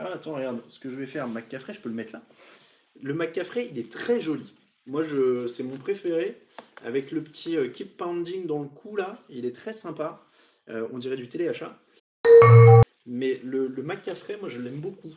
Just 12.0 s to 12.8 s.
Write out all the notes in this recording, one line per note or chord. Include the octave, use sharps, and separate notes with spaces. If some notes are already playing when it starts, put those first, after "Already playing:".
A#4
A#2
G5